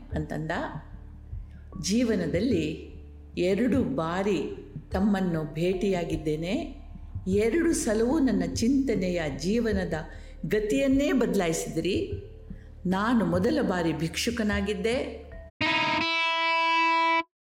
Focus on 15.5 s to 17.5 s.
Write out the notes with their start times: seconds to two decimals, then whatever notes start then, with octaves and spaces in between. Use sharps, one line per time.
15.61 D#4 E4
16.01 E4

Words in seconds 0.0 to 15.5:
ಅಂತಂದ, ಜೀವನದಲ್ಲಿ ಎರಡು ಬಾರಿ ತಮ್ಮನ್ನು ಭೇಟಿಯಾಗಿದ್ದೇನೆ. ಎರಡು ಸಲವೂ ನನ್ನ ಚಿಂತನೆಯ ಜೀವನದ ಗತಿಯನ್ನೇ ಬದಲಾಯಿಸಿದಿರಿ. ನಾನು ಮೊದಲ ಬಾರಿ ಭಿಕ್ಷುಕನಾಗಿದ್ದೆ.